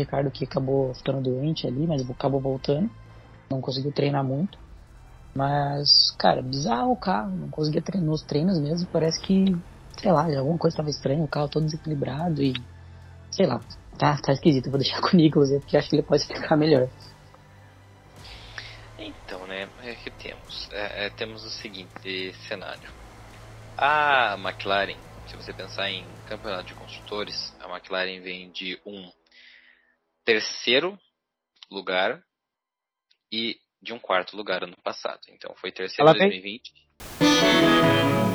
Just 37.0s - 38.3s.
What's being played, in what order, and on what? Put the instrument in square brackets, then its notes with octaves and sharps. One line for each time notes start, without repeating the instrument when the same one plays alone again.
[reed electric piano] E3 [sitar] B3 D4
[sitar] F#3 A3
[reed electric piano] B3 E4
[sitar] E3 G#3
[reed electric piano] A2 [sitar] C#3 E3
[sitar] C#3
[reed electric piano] F#3 A3